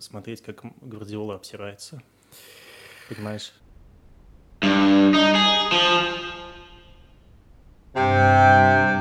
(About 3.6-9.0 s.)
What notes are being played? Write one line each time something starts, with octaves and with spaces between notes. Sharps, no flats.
G2
D#4
G#4
F3
G2 C3 G5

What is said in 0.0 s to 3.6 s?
смотреть, как Гвардиола обсирается. Понимаешь?